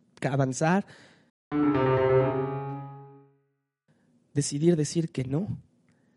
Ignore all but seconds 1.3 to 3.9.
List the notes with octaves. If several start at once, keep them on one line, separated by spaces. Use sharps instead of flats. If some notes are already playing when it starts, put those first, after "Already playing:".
D3
C#3
C3
C3
C3
C3
C#3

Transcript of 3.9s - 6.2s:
decidir decir que no.